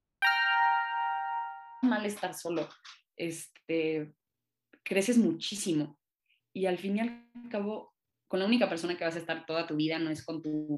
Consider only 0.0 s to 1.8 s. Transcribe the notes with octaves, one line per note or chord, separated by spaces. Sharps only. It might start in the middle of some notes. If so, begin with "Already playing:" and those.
G5 A#5 F6